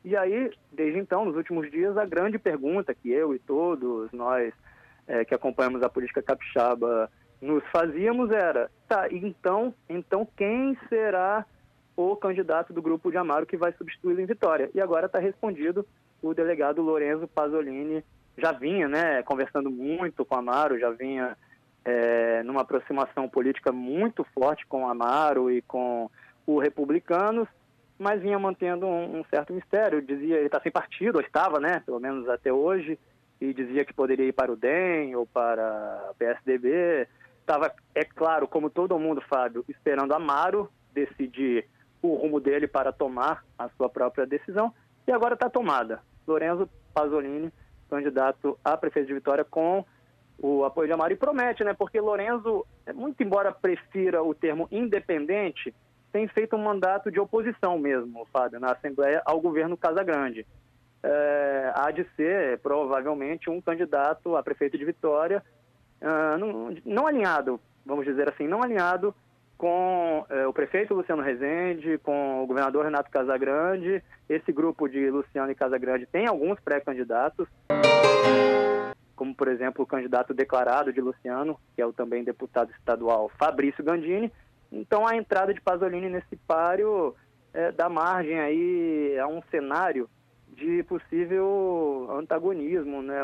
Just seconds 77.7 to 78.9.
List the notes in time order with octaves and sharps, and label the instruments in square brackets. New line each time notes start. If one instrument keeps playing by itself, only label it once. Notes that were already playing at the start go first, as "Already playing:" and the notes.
Already playing: [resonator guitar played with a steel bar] D3 G3 A#3
A#4 D5
G#4 C5
A#2 G#3 C4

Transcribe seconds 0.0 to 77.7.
E aí, desde então, nos últimos dias, a grande pergunta que eu e todos nós é, que acompanhamos a política capixaba nos fazíamos era, tá, então, então quem será o candidato do grupo de Amaro que vai substituí-lo em Vitória? E agora está respondido o delegado Lorenzo Pasolini, já vinha, né, conversando muito com Amaro, já vinha é, numa aproximação política muito forte com Amaro e com o Republicanos, mas vinha mantendo um, um certo mistério. Dizia, ele está sem partido, ou estava, né, pelo menos até hoje, e dizia que poderia ir para o DEM ou para PSDB. Estava, é claro, como todo mundo, Fábio, esperando Amaro decidir o rumo dele para tomar a sua própria decisão. E agora está tomada. Lorenzo Pasolini, candidato a prefeito de Vitória com o apoio de Amaro. E promete, né? Porque Lorenzo, muito embora prefira o termo independente, tem feito um mandato de oposição mesmo, Fábio, na Assembleia ao governo Casagrande é, há de ser provavelmente um candidato a prefeito de Vitória uh, não, não, alinhado, vamos dizer assim, não alinhado com é, o prefeito Luciano Rezende, com o governador Renato Casagrande. Esse grupo de Luciano e Casagrande tem alguns pré-candidatos,